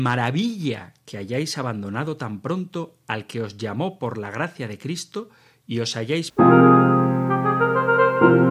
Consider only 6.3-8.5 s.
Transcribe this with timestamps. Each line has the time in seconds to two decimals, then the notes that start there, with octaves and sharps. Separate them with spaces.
6.39 C3 F3 G#3 C4 F4 G#4
6.50 A#4
6.62 G#4
7.30 G4
7.45 G#4
7.60 A#4
7.75 C5
7.87 A#4
7.98 C5
8.21 C3 F3 C4 A#4